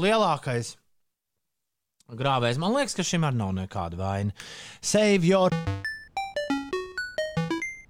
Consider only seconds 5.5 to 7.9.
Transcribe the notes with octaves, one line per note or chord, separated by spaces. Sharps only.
E3
G2
A6
G5
D5
C#4
F#4
F#6
D#5
E3
E4
C7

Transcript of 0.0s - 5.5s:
lielākais grāvējs. Man liekas, ka šim arī nav nekāda vaina. Save your